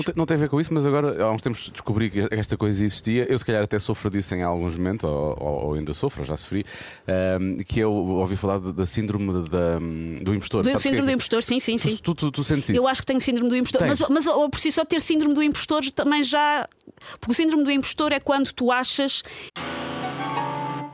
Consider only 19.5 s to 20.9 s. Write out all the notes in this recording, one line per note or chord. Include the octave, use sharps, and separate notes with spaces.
E2 C#3 E3 F3 F#6
F#5
D4 G5 C#6
D4 G#5 A#5 C#6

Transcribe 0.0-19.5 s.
Não tem, não tem a ver com isso, mas agora há uns tempos descobri que esta coisa existia. Eu, se calhar, até sofro disso em alguns momentos, ou, ou- ou ainda sofro, ou já sofri, ahm, que eu ouvi falar da, síndrome da- do impostor. Do Sabes o que é síndrome do impostor, sim, sim, sim. Tu, tu, tu, tu sentes isso? Eu acho que tenho síndrome do impostor, Tens. mas, mas ou por si só ter síndrome do impostor também já. Porque o síndrome do impostor é quando tu achas